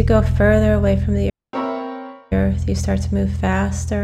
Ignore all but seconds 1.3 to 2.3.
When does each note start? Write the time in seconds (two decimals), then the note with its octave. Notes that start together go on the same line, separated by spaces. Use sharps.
1.53 C4 A#4 C#5 E5 B5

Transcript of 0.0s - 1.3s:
you go further away from the